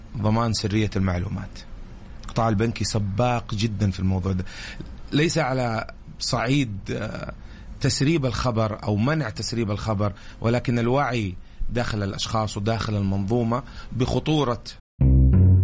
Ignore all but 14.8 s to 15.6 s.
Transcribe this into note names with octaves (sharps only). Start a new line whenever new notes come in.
C2
F#2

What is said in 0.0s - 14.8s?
ضمان سرية المعلومات. القطاع البنكي سباق جدا في الموضوع ده. ليس على صعيد آه، تسريب الخبر أو منع تسريب الخبر ولكن الوعي داخل الأشخاص وداخل المنظومة بخطورة